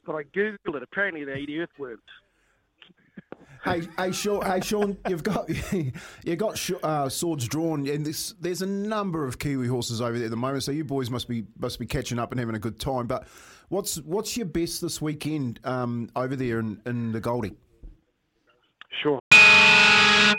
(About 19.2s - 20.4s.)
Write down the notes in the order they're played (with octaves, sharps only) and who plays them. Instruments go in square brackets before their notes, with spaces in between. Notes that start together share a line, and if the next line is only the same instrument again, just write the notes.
[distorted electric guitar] G#3 A4 [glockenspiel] D#7